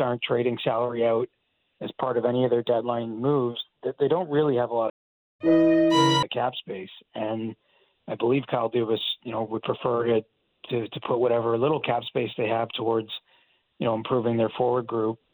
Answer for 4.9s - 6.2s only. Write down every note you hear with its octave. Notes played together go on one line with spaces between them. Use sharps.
E3 B4 D#5
C#3 A#4 B5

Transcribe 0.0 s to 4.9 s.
aren't trading salary out as part of any of their deadline moves, that they don't really have a lot